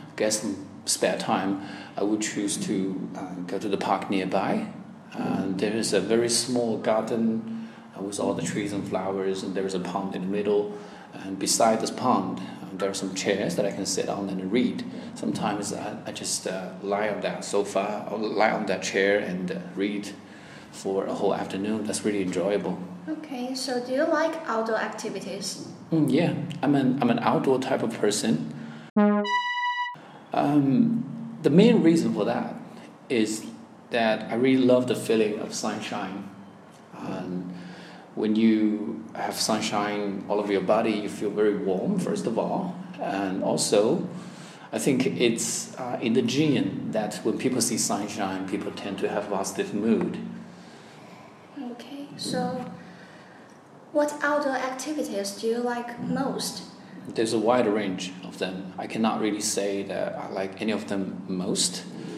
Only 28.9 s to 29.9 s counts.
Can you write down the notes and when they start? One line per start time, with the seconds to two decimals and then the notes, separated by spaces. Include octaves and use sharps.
28.96 G#3
29.24 B5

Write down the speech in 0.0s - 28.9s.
get some spare time, I would choose to uh, go to the park nearby. And there is a very small garden uh, with all the trees and flowers, and there is a pond in the middle. And beside this pond, uh, there are some chairs that I can sit on and read. Sometimes I, I just uh, lie on that sofa or lie on that chair and uh, read for a whole afternoon. That's really enjoyable. Okay. So do you like outdoor activities? Mm, yeah, I'm an, I'm an outdoor type of person.